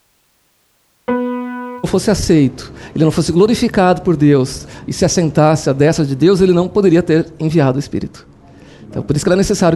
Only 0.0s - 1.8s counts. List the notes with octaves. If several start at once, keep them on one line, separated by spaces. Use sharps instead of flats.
B3 B5